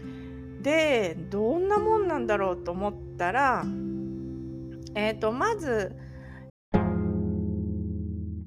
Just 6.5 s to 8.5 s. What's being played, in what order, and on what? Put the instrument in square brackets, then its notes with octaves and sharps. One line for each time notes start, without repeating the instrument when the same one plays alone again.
[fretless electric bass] E2 G#2 F3 G#3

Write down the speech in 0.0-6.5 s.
でどんなもんなんだろうと思ったら、えーと、まず